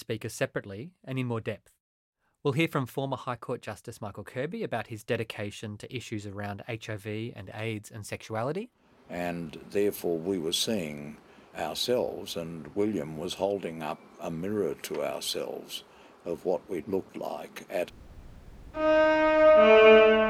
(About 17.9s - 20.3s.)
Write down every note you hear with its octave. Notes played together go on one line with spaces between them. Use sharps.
D#4
A3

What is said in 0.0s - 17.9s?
speakers separately and in more depth. We'll hear from former High Court Justice Michael Kirby about his dedication to issues around HIV and AIDS and sexuality and therefore we were seeing ourselves, and William was holding up a mirror to ourselves of what we looked like at